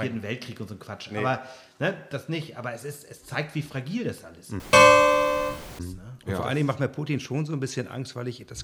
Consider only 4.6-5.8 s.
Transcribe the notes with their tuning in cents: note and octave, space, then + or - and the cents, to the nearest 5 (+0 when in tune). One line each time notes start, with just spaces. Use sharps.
D4 +0 C5 -20 C#6 +0